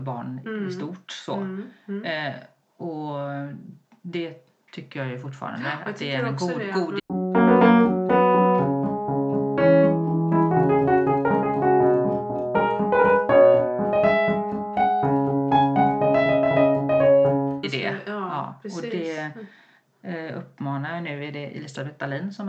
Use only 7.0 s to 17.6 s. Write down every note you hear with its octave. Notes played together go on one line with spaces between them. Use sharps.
F#3
F#3 A#3
B3
F#3 A#3
F#3
F#3 B3
F#3
C#3
G#3
C#3
G#3
E3 C#4
G#3
E3
G#3 E4
F#4
C#3
G#4
C#3
F#4
C#3 G#4
A#4
G#3
G#4
C#3
F#4
B2
G#3
B2
G#3 A#4
G#3
B4
A#4
G#3 B4
B2 C#5
B2
G#3
D#5
G#3 E5
G#3
G#3
G#3 F#5
C#3
C#3
C#3 G#5
G#3 F#5
C#3 D#5
E5
C#3 D#5
E5
C#3
D#5
C#3
D#5
C#3 C#5
C#3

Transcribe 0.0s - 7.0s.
barn Mm. i stort. Så. Mm, mm. Eh, och det tycker jag ju fortfarande Jag att det är en god, det, god